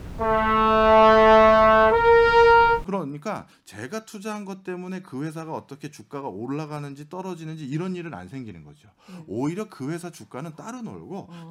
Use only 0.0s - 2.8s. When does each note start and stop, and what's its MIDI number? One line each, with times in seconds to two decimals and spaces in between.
0.21 1.89 57
1.92 2.72 70